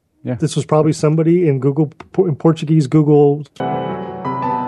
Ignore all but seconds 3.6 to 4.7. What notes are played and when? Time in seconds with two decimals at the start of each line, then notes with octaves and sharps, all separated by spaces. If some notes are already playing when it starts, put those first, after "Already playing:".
Already playing: C3 E3 G3 A3 B4 C5 E5 F#5
3.71 E3
3.89 F#3
4.07 F#3
4.25 C3 B5
4.42 B3 A5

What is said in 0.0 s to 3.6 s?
yeah. This was probably somebody in Google in Portuguese Google